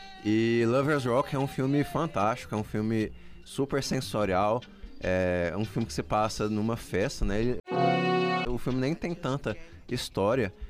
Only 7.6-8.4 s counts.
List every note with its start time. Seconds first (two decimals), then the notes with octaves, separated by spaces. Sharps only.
7.71 C#3 F3 B3 F#4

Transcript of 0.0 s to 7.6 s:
E Lovers Rock é um filme fantástico, é um filme super sensorial, é um filme que se passa numa festa, né?